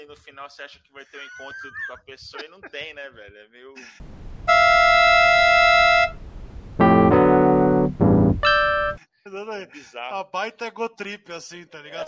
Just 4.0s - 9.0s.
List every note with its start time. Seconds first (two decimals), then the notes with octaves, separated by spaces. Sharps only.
4.48 E5 F5 E6
6.79 F2 A2 G4
7.10 D3 F#3 B3
8.00 A1 E2 G2
8.43 D5 E6 G6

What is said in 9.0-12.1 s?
A bizarro. baita egotrip, assim, tá ligado?